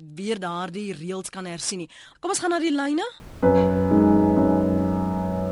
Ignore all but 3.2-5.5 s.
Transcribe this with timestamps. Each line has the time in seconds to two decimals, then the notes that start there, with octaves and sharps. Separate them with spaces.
3.43 F#2 B4
3.90 D#3 G#3
4.37 F#2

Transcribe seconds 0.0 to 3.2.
weer daardie reëls kan hersien nie kom ons gaan na die lyne